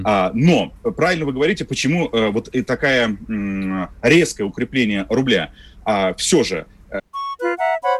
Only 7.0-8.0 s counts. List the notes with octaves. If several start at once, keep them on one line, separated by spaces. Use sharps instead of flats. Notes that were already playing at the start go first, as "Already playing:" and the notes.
C#6
F4 B4 F#6
E5 F#5 A#5
C5 C#5 F#5 B5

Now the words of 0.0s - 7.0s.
А, но правильно вы говорите, почему а, вот такая м, резкое укрепление рубля. А, все же Э,